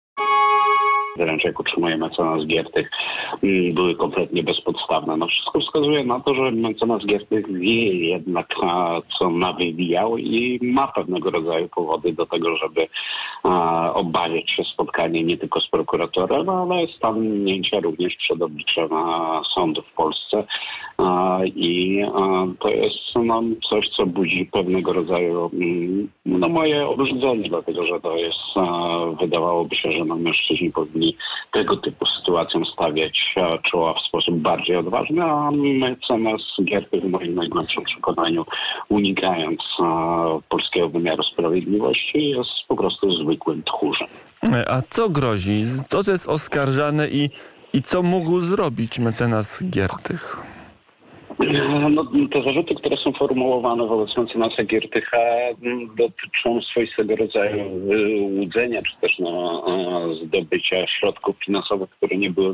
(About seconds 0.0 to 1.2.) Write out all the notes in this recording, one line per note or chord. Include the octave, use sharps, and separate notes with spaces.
G#4 C#6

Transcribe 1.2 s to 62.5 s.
wręcz jak utrzymuje mecenas Giertych, mm, były kompletnie bezpodstawne. No wszystko wskazuje na to, że mecenas Giertych wie jednak, co nawywijał i ma pewnego rodzaju powody do tego, żeby obawiać się spotkania nie tylko z prokuratorem, ale stanęcia również przed obliczem sądu w Polsce. I to jest no, coś, co budzi pewnego rodzaju mm, no, moje obrzydzenie, dlatego że to jest, wydawałoby się, że no, mężczyźni powinni tego typu sytuacjom stawiać czoła w sposób bardziej odważny, a mecenas Gierty w moim najgłębszym przekonaniu, unikając polskiego wymiaru sprawiedliwości, jest po prostu zwykłym tchórzem. A co grozi? Co jest oskarżane i, i co mógł zrobić mecenas Giertych? No, te zarzuty, które są formułowane wobec mecenasa Giertycha dotyczą swoistego rodzaju wyłudzenia, czy też no, zdobycia środków finansowych, które nie były